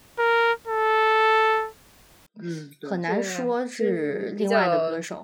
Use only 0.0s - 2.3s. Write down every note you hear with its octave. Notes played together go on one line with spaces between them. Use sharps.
A#4
A4